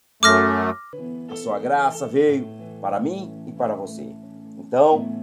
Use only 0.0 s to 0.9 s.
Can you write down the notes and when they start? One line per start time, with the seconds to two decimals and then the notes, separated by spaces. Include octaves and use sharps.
0.23 F#2 A3 D6 F6 A#6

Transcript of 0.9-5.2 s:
A sua graça veio para mim e para você. Então,